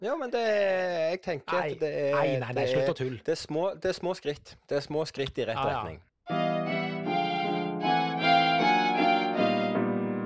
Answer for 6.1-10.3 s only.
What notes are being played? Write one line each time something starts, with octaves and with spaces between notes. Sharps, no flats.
E3 G3 B3 D#5 F5
E3 G3 B3 E5 F#5
D3 F3 G#3 F5 G5
D3 F3 G#3
E3 A3 C4 E4 F#5 G#5
E3 A3 C4 E4 F5 G5
F#3 A#3 D4 F4 F#5 G#5
F#3 A#3 D4 F4 F5 G5
A#2 G3 B3 D#4 D#5 F5
A#2 G3 B3 D#4